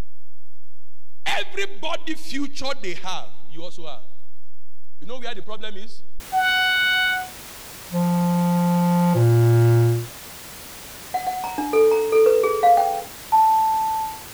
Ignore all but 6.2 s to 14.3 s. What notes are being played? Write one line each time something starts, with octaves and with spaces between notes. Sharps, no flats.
F#5
F3
A#2
F#5
F#5
A#5
D4
A4
A#5
A4
B4
G#4
F5
G5
A5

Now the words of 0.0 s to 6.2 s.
Everybody future they have, you also have. You know where the problem is?